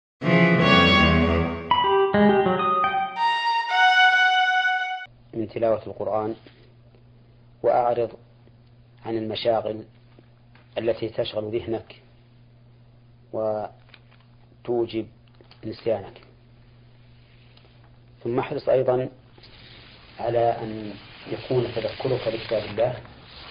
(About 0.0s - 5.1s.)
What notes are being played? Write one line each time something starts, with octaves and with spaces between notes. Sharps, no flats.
C#3 E3 F3
F2 G3 C#5
E2
B5
G4
G#3
G4
F#3
D#6
G5
A#5
F#5
F#5